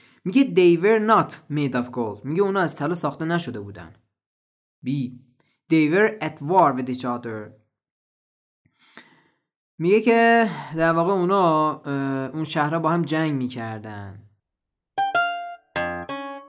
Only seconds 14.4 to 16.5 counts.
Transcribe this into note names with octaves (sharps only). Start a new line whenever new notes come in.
G5
F5
F2
C#4